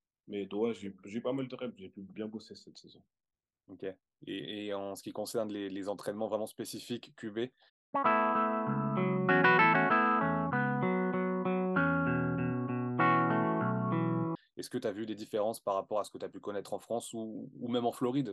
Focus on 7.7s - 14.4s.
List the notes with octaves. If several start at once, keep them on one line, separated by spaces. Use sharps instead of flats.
C#4
A3 B3 E4
A3
C#2
F#3
E2 C#4 F#4
F#4 B4
A3 E4 A4
C#4 F#4
A3 B3 E4
E2 C#4
C#2 B3
F#3
F#3
F#3
E2 C#4
B2
B2
B2
E3 C#4 F#4
A3
B1
E3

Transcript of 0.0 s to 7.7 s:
Mais ouais, j'ai pas mal de reps, j'ai pu bien bosser cette saison. Ok. Et, et, en ce qui concerne les, les entraînements vraiment spécifiques QB,